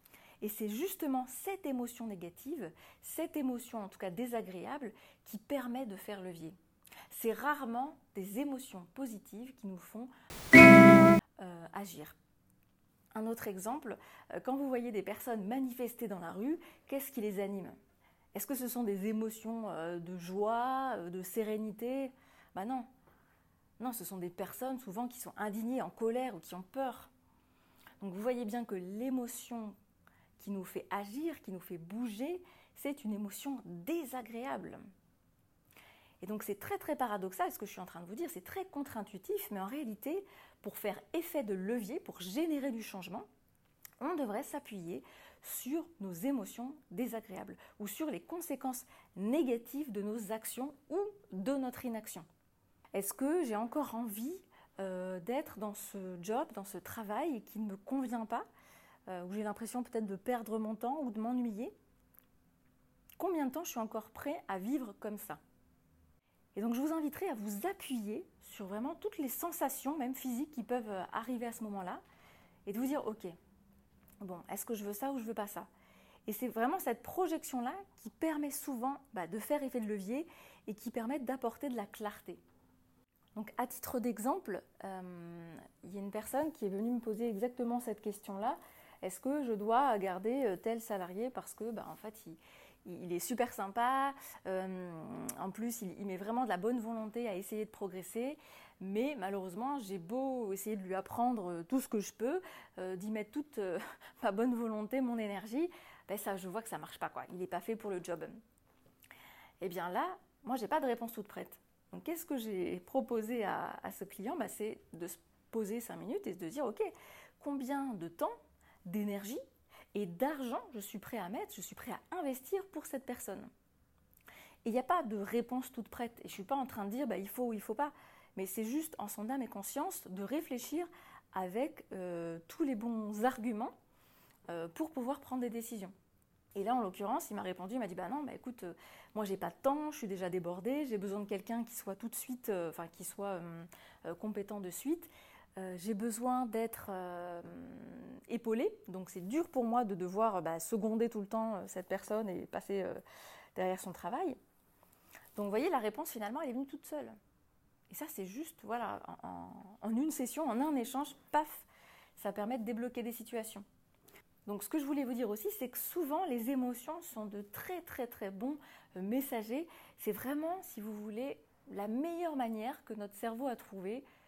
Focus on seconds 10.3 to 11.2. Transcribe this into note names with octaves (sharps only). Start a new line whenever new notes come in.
C3 G3 G#3 E4 B6 C#7 D#7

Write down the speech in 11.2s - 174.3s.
euh, agir. Un autre exemple, euh, quand vous voyez des personnes manifester dans la rue, qu'est-ce qui les anime? Est-ce que ce sont des émotions euh, de joie, de sérénité? Ben non. Non, ce sont des personnes souvent qui sont indignées, en colère ou qui ont peur. Donc vous voyez bien que l'émotion qui nous fait agir, qui nous fait bouger, c'est une émotion désagréable. Et donc c'est très très paradoxal ce que je suis en train de vous dire, c'est très contre-intuitif, mais en réalité, pour faire effet de levier, pour générer du changement, on devrait s'appuyer sur nos émotions désagréables ou sur les conséquences négatives de nos actions ou de notre inaction. Est-ce que j'ai encore envie euh, d'être dans ce job, dans ce travail qui ne me convient pas, euh, où j'ai l'impression peut-être de perdre mon temps ou de m'ennuyer Combien de temps je suis encore prêt à vivre comme ça? Et donc je vous inviterai à vous appuyer sur vraiment toutes les sensations, même physiques, qui peuvent euh, arriver à ce moment-là, et de vous dire, ok, bon, est-ce que je veux ça ou je veux pas ça? Et c'est vraiment cette projection-là qui permet souvent bah, de faire effet de levier et qui permet d'apporter de la clarté. Donc à titre d'exemple, euh, il y a une personne qui est venue me poser exactement cette question-là. Est-ce que je dois garder euh, tel salarié parce que, bah, en fait, il, est super sympa. Euh, en plus, il, met vraiment de la bonne volonté à essayer de progresser. Mais malheureusement, j'ai beau essayer de lui apprendre tout ce que je peux, d'y mettre toute ma bonne volonté, mon énergie, ben ça, je vois que ça marche pas. Quoi. Il n'est pas fait pour le job. Eh bien là, moi, j'ai pas de réponse toute prête. Donc qu'est-ce que j'ai proposé à, ce client? Bah, C'est de se poser cinq minutes et de dire, OK, combien de temps, d'énergie et d'argent je suis prêt à mettre, je suis prêt à investir pour cette personne Et il n'y a pas de réponse toute prête. Et je ne suis pas en train de dire, bah, il faut ou il ne faut pas. Mais c'est juste en son âme et conscience de réfléchir avec euh, tous les bons arguments euh, pour pouvoir prendre des décisions. Et là, en l'occurrence, il m'a répondu, il m'a dit, bah non, bah écoute, moi, euh, moi j'ai pas de temps, je suis déjà débordée, j'ai besoin de quelqu'un qui soit tout de suite, euh, enfin qui soit compétent de suite. J'ai besoin d'être épaulée, donc c'est dur pour moi de devoir bah, seconder tout le temps cette personne et passer derrière son travail. Donc vous voyez, la réponse finalement, elle est venue toute seule. Et ça, c'est juste, voilà, en une session, en un échange, paf, ça permet de débloquer des situations. Donc ce que je voulais vous dire aussi, c'est que souvent les émotions sont de très très très bons euh, messagers. C'est vraiment, si vous voulez, la meilleure manière que notre cerveau a trouvé